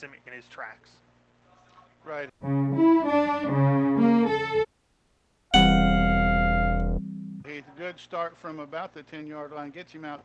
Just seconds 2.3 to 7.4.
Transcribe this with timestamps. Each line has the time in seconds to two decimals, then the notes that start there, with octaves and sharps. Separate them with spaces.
2.42 C#3
2.74 E4
3.06 D4
3.50 C#3
3.98 A#3
4.29 A4
5.54 E1 E3 G3 C4 F5 F#5